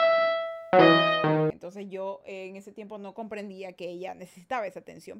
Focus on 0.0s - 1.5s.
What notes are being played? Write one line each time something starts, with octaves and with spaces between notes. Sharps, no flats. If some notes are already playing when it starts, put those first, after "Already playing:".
Already playing: E5
F#3
E3 D#5
D#3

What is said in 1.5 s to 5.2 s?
Entonces yo eh, en ese tiempo no comprendía que ella necesitaba esa atención.